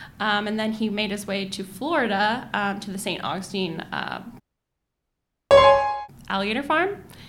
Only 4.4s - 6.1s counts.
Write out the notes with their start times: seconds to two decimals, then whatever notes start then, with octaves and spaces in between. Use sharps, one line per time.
5.51 C#5
5.57 C6
5.64 G#5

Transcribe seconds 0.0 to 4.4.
um, and then he made his way to florida um, to the st augustine uh,